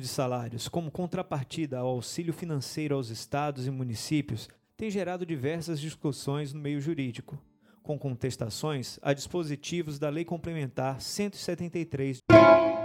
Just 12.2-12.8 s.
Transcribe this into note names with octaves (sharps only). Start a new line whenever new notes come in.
C#4 E4 F4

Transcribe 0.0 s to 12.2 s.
de salários como contrapartida ao auxílio financeiro aos estados e municípios tem gerado diversas discussões no meio jurídico com contestações a dispositivos da Lei Complementar 173